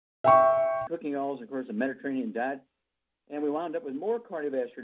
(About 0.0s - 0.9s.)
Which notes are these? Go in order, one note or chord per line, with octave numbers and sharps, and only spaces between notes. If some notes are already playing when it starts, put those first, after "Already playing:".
E5 G5 C#6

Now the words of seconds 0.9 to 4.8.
cooking oils, of course, the Mediterranean diet. And we wound up with more cardiovascular